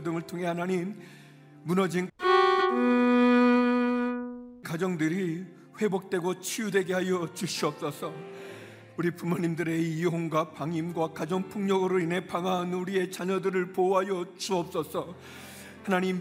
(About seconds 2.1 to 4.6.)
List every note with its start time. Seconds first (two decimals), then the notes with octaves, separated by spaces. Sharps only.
2.22 F#4 G4
2.73 B3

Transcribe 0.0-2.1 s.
등을 통해 하나님 무너진